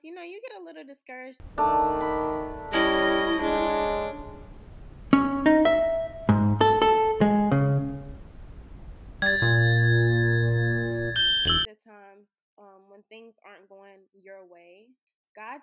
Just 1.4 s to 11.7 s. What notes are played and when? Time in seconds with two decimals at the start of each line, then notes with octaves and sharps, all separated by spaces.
1.58 D#3 A3 D4
2.00 B5
2.73 G3 C#4 E4 D#5
3.42 G#3 D4
5.13 C#4
5.46 D#4
5.65 E5
6.29 G#2
6.61 A4
6.82 A4
7.21 G#3
7.52 C#3
9.22 G3 G#6 A6
9.42 A#2
11.16 G6 G7
11.45 E1 E6 F#7 G7